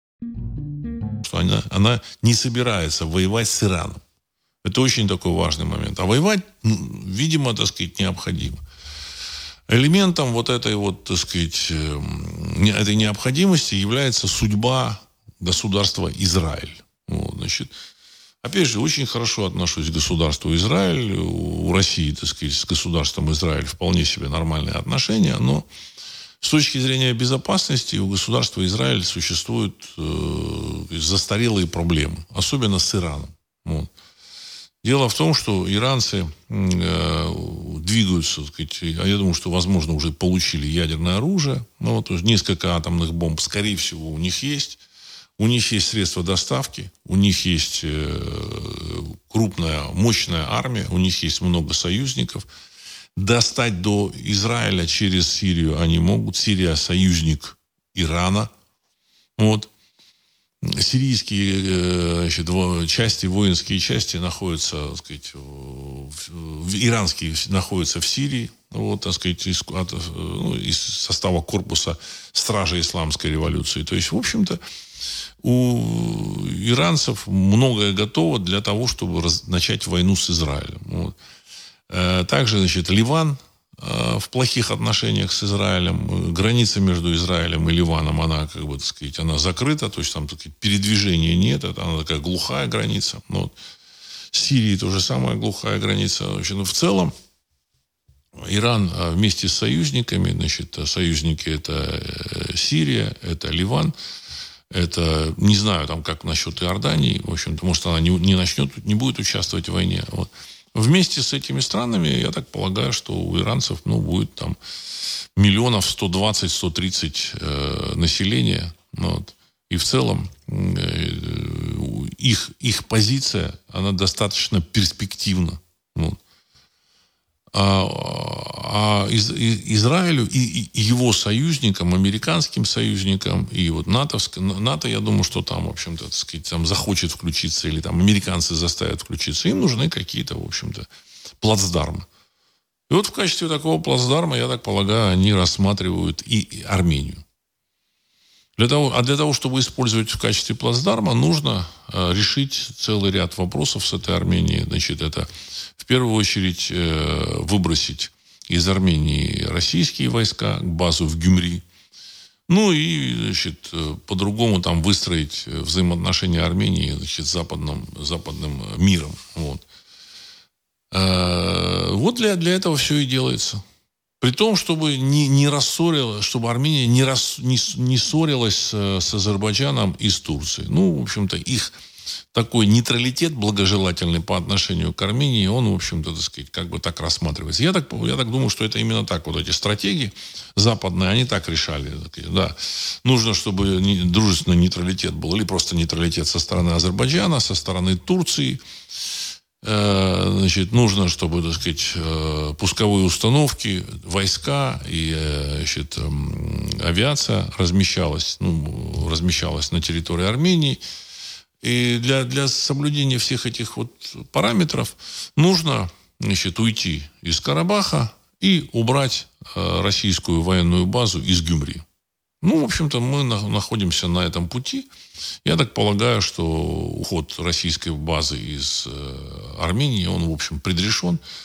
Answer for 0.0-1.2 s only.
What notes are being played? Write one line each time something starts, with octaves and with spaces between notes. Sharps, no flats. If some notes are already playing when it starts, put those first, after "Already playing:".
A#3
G#1 F#2 A#2
D3 C#4 D4
C#2 A#3
G#2 C#3 G#3 A3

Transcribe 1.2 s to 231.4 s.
что она, она не собирается воевать с Ираном. Это очень такой важный момент. А воевать, ну, видимо, так сказать, необходимо. Элементом вот этой вот, так сказать, эм, этой необходимости является судьба государства Израиль. Вот, значит, опять же, очень хорошо отношусь к государству Израиль. У России, так сказать, с государством Израиль вполне себе нормальные отношения, но с точки зрения безопасности у государства Израиль существуют э, застарелые проблемы, особенно с Ираном. Вот. Дело в том, что иранцы э, двигаются, так сказать, а я думаю, что, возможно, уже получили ядерное оружие. Ну, вот, несколько атомных бомб, скорее всего, у них есть. У них есть средства доставки, у них есть э, крупная, мощная армия, у них есть много союзников. достать до Израиля через Сирию они могут. Сирия союзник Ирана. Вот. Сирийские э, значит, части, воинские части находятся, так сказать, иранские находятся в Сирии, вот, так сказать, из, от, ну, из состава корпуса Стражи Исламской революции. То есть, в общем-то, у иранцев многое готово для того, чтобы раз, начать войну с Израилем. Вот. Э, также, значит, Ливан э, в плохих отношениях с Израилем. Граница между Израилем и Ливаном, она, как бы, так сказать, она закрыта, то есть там так сказать, передвижения нет, это она такая глухая граница. Ну, вот. С Сирией тоже самая глухая граница. В, общем, в целом, Иран э, вместе с союзниками, значит, союзники это Сирия, это Ливан, это, не знаю, там, как насчет Иордании, в общем-то, может, она не, не начнет, не будет участвовать в войне. Вот. Вместе с этими странами, я так полагаю, что у иранцев, ну, будет там миллионов 120-130 э, населения. Ну, вот. И в целом э, их, их позиция, она достаточно перспективна. Вот. А, а из, Израилю и, и его союзникам, американским союзникам и вот натовск, НАТО, я думаю, что там, в общем-то, так сказать, там захочет включиться или там американцы заставят включиться, им нужны какие-то, в общем-то, плацдармы. И вот в качестве такого плацдарма, я так полагаю, они рассматривают и Армению. Для того, а для того, чтобы использовать в качестве плацдарма, нужно э, решить целый ряд вопросов с этой Арменией. Значит, это в первую очередь э, выбросить из Армении российские войска, базу в Гюмри. Ну и, значит, э, по-другому там выстроить взаимоотношения Армении значит, с западным, западным миром. Вот. Вот для, для этого все и делается. При том, чтобы не, не рассорила, чтобы Армения не, рас, не, не ссорилась с, с Азербайджаном и с Турцией. Ну, в общем-то, их такой нейтралитет благожелательный по отношению к Армении, он, в общем-то, так сказать, как бы так рассматривается. Я так, я так думаю, что это именно так. Вот эти стратегии западные, они так решали. Да. Нужно, чтобы дружественный нейтралитет был, или просто нейтралитет со стороны Азербайджана, со стороны Турции, Э, значит, нужно, чтобы, так сказать, э, пусковые установки, войска и э, значит, эм, авиация размещалась, ну, размещалась на территории Армении. И для, для соблюдения всех этих вот параметров нужно значит, уйти из Карабаха и убрать российскую военную базу из Гюмри. Ну, в общем-то, мы находимся на этом пути. Я так полагаю, что уход российской базы из э, Армении, он, в общем, предрешен.